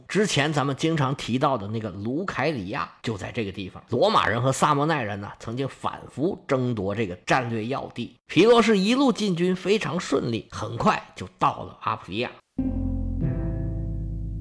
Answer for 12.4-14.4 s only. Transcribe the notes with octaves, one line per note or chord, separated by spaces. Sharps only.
F1 C4
G#1 C#2 C3 E3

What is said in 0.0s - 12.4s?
之前咱们经常提到的那个卢凯里亚就在这个地方。罗马人和萨莫奈人呢，曾经反复争夺这个战略要地。皮洛士一路进军非常顺利，很快就到了阿普利亚。